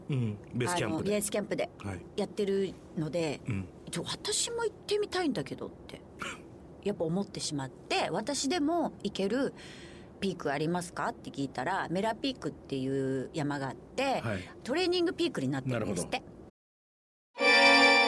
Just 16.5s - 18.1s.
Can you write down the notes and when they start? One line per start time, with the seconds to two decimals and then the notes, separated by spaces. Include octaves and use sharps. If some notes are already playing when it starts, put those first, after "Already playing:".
17.40 A#3 C#4 B4 G5 A6 D7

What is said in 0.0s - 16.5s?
えうん。ベースキャンプあのベでースキャンプではい。やってるので、うん。ちょ私も行ってみたいんだけどって。やっぱ思ってしまって私でも行けるピークありますかって聞いたらメラピークっていう山があって、はい。トレーニングピークになってるんですっなて